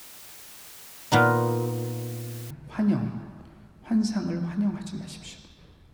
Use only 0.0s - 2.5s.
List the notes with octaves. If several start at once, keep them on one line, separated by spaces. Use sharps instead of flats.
A#2 B3 D#4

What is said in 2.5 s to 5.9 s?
환영, 환상을 환영하지 마십시오.